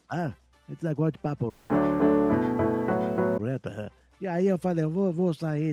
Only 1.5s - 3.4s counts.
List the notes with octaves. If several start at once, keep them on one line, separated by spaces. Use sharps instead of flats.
D2 D3 F#3 A3 D4
D2 D3 F#3 A3 D4
B2 A3 E4
B2 A3 E4
A2 F#3 B3 F#4
A2 F#3 B3 F#4